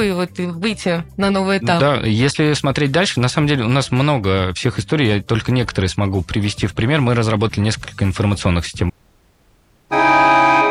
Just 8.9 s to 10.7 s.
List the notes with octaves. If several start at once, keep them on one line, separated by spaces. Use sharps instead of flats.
C#3 D#4 E4 G5 G#5 D#6